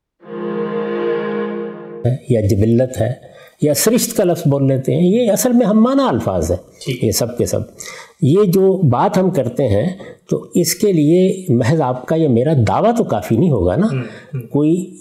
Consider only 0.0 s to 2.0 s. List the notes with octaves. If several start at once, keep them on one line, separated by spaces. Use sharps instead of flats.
D#3 F3 G#3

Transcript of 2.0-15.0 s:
ہے یا جبلت ہے۔ یا سرشت کا لفظ بول لیتے ہیں یہ اصل میں ہم مانا الفاظ ہے۔ یہ سب کے سب۔ یہ جو بات ہم کرتے ہیں تو اس کے لیے محض آپ کا یا میرا دعویٰ تو کافی نہیں ہوگا نا۔ کوئی